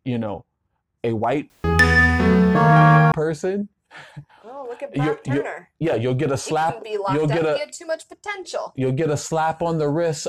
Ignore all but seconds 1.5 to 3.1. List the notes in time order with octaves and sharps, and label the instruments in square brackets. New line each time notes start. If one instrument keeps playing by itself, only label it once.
[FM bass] E2 [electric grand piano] G#4
[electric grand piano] B3 [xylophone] A6
[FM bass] F#3 [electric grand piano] A3
[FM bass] D#3 [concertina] A#3 C#5
[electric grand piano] A#4 G5